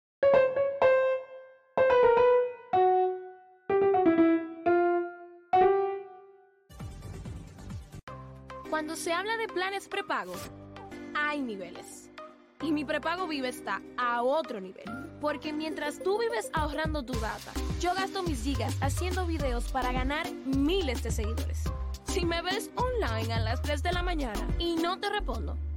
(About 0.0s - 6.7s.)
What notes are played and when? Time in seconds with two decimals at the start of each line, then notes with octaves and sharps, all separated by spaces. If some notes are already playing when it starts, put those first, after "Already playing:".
0.23 C#5
0.34 C5
0.56 C#5
0.82 C5
1.77 C5
1.90 B4
2.03 A#4
2.17 B4
2.73 F#4
3.70 G4
3.81 G4
3.94 F#4
4.06 E4
4.18 E4
4.66 F4
5.53 F#4
5.61 G4